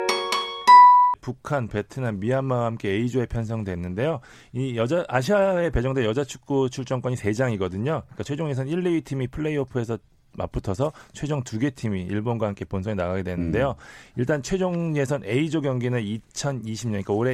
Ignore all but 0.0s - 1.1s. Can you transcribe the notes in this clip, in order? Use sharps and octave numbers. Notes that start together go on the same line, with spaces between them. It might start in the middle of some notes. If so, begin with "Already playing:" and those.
Already playing: F#4 A#4 C#5
C#6
C#6
B5